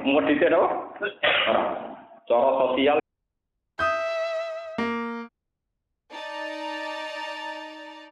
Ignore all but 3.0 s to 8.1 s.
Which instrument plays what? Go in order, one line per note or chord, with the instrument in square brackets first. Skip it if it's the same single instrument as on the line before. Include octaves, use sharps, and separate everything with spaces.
[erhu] E5 [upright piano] D#6 G6
[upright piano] A#3
[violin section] D#4 D5 A5 A#5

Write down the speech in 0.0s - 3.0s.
Mau dikira Cara sosial